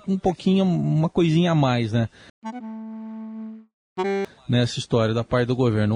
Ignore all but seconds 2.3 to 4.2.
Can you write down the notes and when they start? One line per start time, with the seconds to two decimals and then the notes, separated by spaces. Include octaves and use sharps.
2.44 A3
2.52 B3
2.60 A3
3.98 F#3
4.03 G3